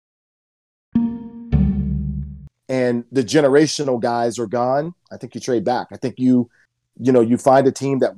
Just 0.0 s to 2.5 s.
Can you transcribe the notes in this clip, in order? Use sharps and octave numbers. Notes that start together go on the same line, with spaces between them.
A#3
C#2 D3 F#3 G3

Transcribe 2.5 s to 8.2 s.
and the generational guys are gone, I think you trade back. I think you you know you find a team that